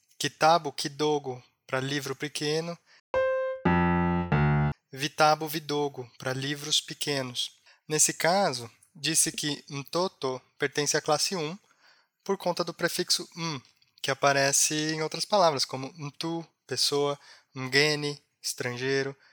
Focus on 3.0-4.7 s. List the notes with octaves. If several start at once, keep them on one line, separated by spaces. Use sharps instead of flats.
C5
F2
D2